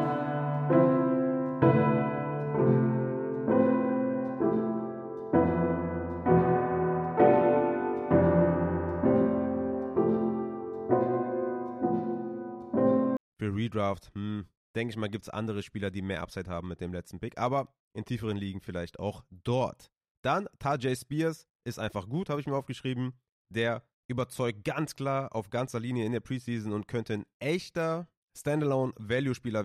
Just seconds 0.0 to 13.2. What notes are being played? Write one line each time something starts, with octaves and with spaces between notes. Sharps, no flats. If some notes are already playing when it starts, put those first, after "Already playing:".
Already playing: D3 B3 E4
F3 C4 E4
D3 A3 E4 B4
C3 F3 A3
A2 F3 C4 G4 B4
F3 A3 E4 G4
F2 E3 B3 E4 B4
E2 B2 B3
G3 B3 D4 F4 A4
F2 E3 G3 D4
A2 G3 C4
F3 A3 E4 G4
B2 B3 F4 C5
A2 F3 B3
A2 G3 C4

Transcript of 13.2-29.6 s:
für Redraft. Hm, denke ich mal, gibt es andere Spieler, die mehr Upside haben mit dem letzten Pick. Aber in tieferen Ligen vielleicht auch dort. Dann Tajay Spears ist einfach gut, habe ich mir aufgeschrieben. Der überzeugt ganz klar auf ganzer Linie in der Preseason und könnte ein echter Standalone-Value-Spieler